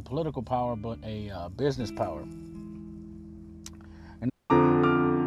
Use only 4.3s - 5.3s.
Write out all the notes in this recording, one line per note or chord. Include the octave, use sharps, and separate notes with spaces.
F2 D3 F3 A#5 D6
D6 F6